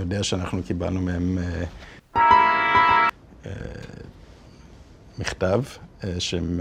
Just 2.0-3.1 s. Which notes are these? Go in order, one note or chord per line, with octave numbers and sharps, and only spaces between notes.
A#3 C#4 E4 A#5
B5
B5
A#5